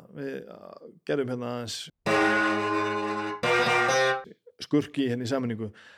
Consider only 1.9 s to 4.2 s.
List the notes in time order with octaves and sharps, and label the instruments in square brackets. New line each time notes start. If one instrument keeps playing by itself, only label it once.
[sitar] G#2 G#3
A#2 A#3
B3
A#2 A#3
C3 C4